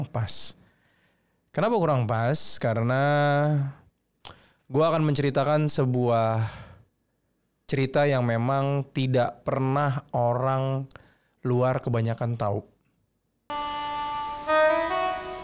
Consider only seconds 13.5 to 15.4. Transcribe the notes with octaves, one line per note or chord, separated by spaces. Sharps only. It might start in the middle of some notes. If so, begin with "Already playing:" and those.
Already playing: D4
D#4
E4
F#4